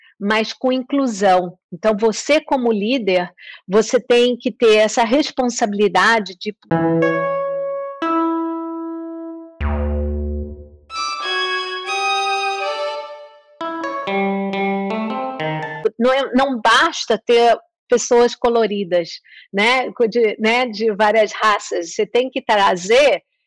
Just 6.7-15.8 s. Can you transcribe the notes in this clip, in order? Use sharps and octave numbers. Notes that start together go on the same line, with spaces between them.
E3
C#5
E4
D2
D6 E6
F#4 G#6
G4 D#6
A4 D5
E4
C#5
G3
G3
A3
C4
D#3
A5